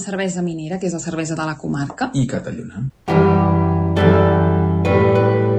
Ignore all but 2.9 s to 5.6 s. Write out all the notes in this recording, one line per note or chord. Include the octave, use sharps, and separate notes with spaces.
F#2 E3 G3 G4
F#2 E3 G3 A4
A2 G3 B4
B4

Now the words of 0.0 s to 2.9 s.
cervesa minera, que és la cervesa de la comarca. I Catalluna.